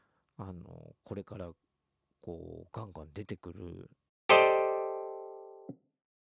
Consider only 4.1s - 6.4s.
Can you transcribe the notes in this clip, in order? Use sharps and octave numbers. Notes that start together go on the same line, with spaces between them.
G4 A4 C5 D5 D#5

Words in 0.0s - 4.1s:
あの、これから、こう、ガンガン出てくるん